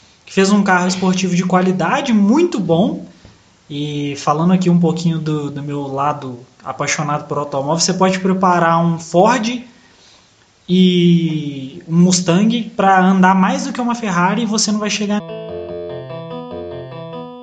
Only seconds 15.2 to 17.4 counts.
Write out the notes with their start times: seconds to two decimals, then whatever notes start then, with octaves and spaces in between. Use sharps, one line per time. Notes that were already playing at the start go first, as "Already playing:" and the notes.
Already playing: E3
15.29 A3
15.49 F2
15.69 F2
15.90 C3
16.10 E3
16.31 B3
16.51 F2
16.71 C3
16.92 E3
17.13 B3